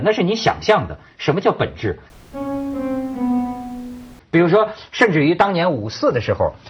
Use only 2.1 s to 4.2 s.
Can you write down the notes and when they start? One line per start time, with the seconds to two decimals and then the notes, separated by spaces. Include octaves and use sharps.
2.34 C#4
2.74 C4
3.14 B3